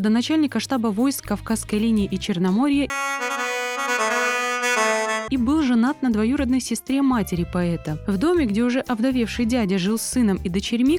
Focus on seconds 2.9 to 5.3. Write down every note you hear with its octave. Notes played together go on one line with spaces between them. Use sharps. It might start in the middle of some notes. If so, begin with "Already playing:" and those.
Already playing: C#4
B3
C#4
B3
C#4
B3
A3
B3
B3
A3
A3